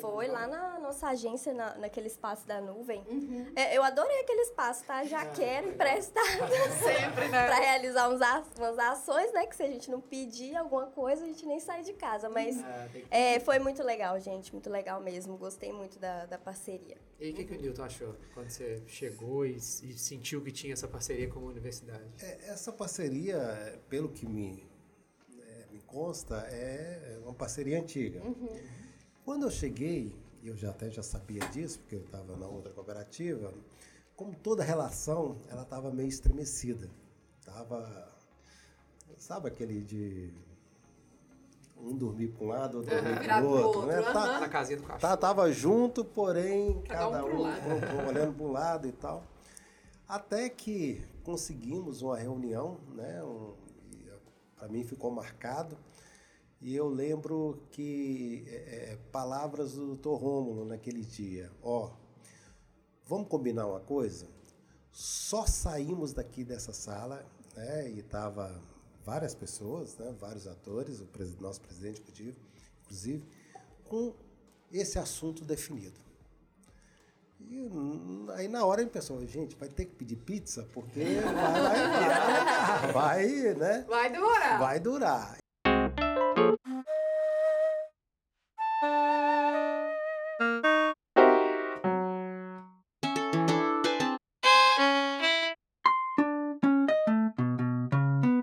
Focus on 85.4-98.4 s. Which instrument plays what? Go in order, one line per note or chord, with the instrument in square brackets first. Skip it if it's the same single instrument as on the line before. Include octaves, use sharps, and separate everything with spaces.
[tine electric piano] C2 [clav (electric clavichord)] G#3 C4 F#4
[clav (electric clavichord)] D4 E5
[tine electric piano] C5 B5
[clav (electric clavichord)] F3 C#5 [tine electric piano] A#3 G#4 A4
[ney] C4
D#5
[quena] A5
[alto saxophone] D4
[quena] D#5
[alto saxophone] A#3
[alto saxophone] D#4 [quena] C#6
[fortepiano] D#4 F#4 G4 A#4 C5 E5
F#3
[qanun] C#4 E5
A4
E3
D4 E4 A4
B4 C5 D5 G#5
C4 G#4 A5
[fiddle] C5 G#5
C#4
E4
[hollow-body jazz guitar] C6
D4
C#4
D#5
A3
B2
B2
C#3
B3